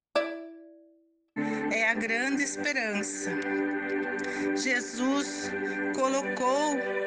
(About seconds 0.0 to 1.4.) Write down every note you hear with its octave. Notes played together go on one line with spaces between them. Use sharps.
E4 D5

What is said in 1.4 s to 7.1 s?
é a grande esperança. Jesus colocou